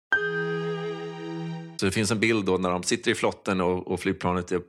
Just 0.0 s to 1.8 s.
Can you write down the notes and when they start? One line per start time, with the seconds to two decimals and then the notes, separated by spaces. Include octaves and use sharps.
0.12 E3 G#4 G5 A#5 G6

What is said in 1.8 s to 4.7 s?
Så det finns en bild då när de sitter i flotten och, och flygplanet är,